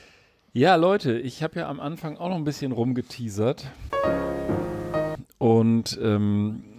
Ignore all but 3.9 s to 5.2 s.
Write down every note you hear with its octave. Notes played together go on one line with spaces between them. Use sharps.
C#5
C#2 C#3 F3 D#5
G#1 G#2 F3
D#3 D#5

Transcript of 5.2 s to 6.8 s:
und ähm,